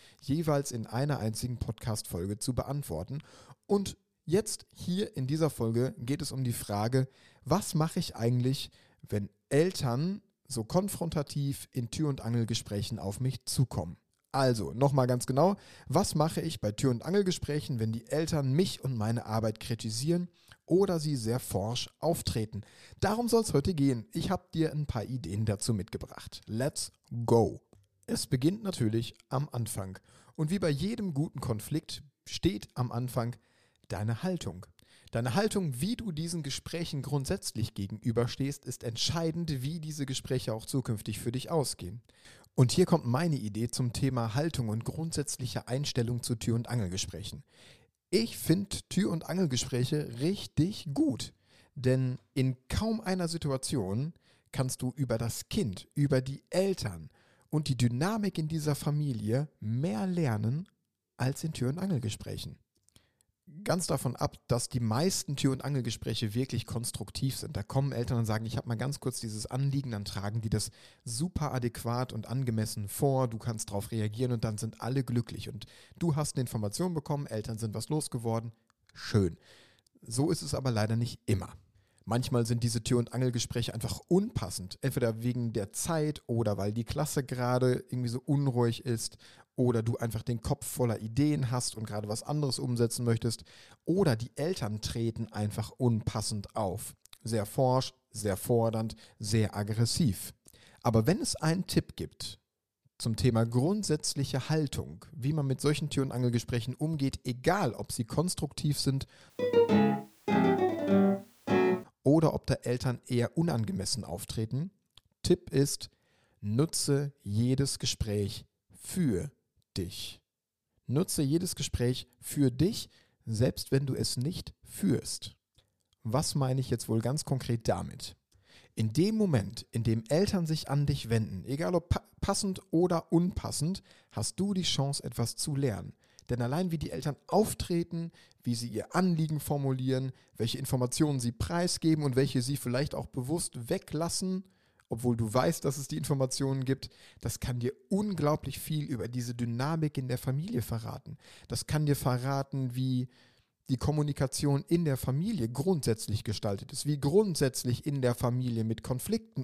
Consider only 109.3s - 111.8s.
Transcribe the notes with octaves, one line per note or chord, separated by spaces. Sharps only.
B4
A#4
C#3 E3 G#3 A4
C3 F3 G#3 G#4
G4
F#4
E4
D4
B2 G3
B2 F#3 A3 C#4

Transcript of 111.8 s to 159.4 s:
oder ob da Eltern eher unangemessen auftreten. Tipp ist, nutze jedes Gespräch für dich. Nutze jedes Gespräch für dich, selbst wenn du es nicht führst. Was meine ich jetzt wohl ganz konkret damit? In dem Moment, in dem Eltern sich an dich wenden, egal ob passend oder unpassend, hast du die Chance, etwas zu lernen. Denn allein wie die Eltern auftreten, wie sie ihr Anliegen formulieren, welche Informationen sie preisgeben und welche sie vielleicht auch bewusst weglassen, obwohl du weißt, dass es die Informationen gibt, das kann dir unglaublich viel über diese Dynamik in der Familie verraten. Das kann dir verraten, wie die Kommunikation in der Familie grundsätzlich gestaltet ist, wie grundsätzlich in der Familie mit Konflikten